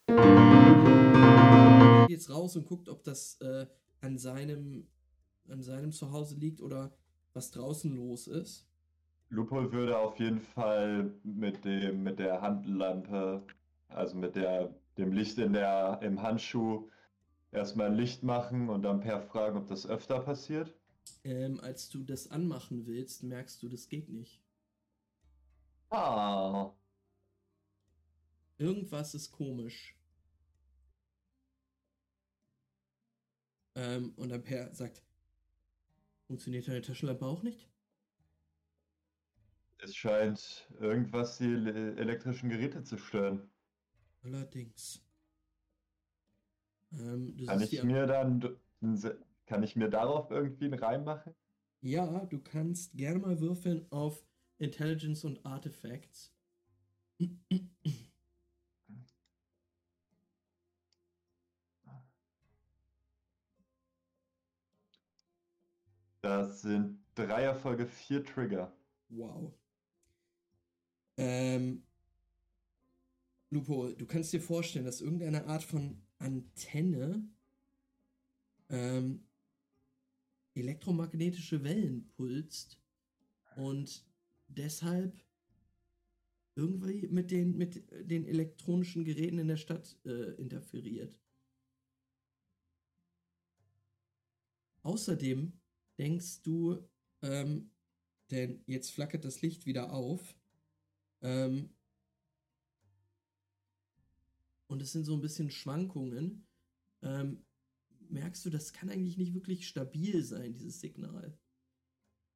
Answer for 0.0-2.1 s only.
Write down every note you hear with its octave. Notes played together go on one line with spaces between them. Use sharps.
A#3
A#2
G2
A#2
C3
D#3
C3
C3
A#2
A#2
C3
C3
A#2